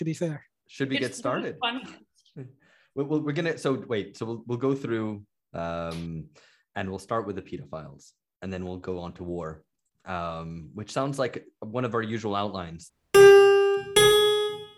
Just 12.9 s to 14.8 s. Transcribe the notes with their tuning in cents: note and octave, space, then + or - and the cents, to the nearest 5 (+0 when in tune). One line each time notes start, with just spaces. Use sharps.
G4 +25
G#4 +15